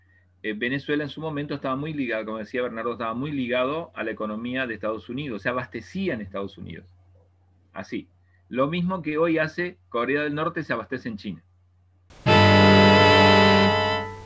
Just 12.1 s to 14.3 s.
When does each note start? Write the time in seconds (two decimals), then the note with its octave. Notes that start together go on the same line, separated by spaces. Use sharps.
12.27 G2 C#3 G3 G#3 F4 A4 B5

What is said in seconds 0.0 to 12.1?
eh, Venezuela en su momento estaba muy ligado, como decía Bernardo, estaba muy ligado a la economía de Estados Unidos, se abastecía en Estados Unidos. Así. Lo mismo que hoy hace Corea del Norte se abastece en China.